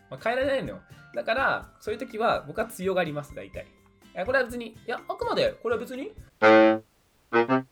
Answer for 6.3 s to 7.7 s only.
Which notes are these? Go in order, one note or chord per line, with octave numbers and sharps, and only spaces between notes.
A2
A#2
C3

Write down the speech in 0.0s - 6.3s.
まあ、変えられないのよ。だから、そういう時は僕は強がります、大体。いや、これは別に、いや、あくまで、これは別に、